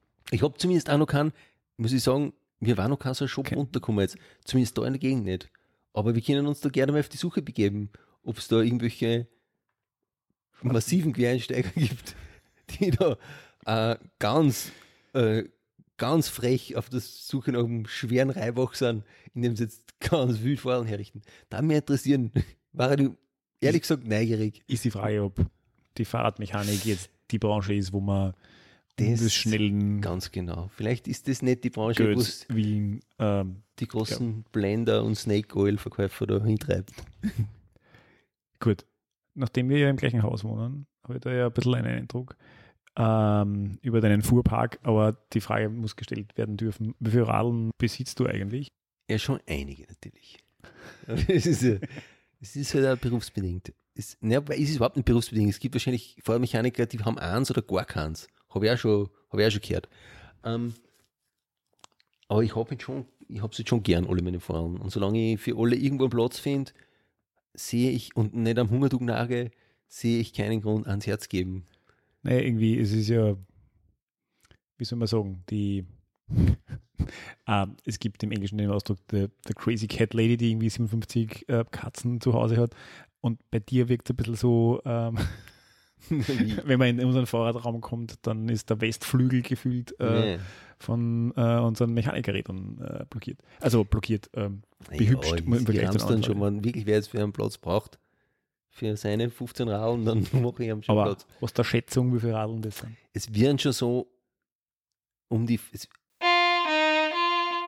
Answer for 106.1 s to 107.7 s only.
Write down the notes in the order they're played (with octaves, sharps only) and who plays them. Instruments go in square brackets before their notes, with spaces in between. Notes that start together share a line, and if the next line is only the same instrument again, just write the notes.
[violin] F4
D#4
F4